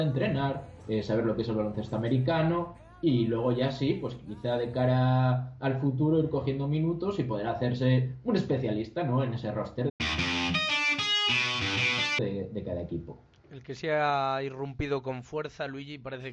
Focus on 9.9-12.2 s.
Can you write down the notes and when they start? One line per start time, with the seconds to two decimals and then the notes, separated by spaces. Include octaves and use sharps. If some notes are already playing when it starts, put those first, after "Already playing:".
10.01 D#2
10.19 F2
10.55 D#5
10.69 D4
10.99 G#4
11.29 B2
11.61 G2
11.78 B2
11.97 D4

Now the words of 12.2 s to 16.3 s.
de cada equipo. El que se ha irrumpido con fuerza, Luigi, parece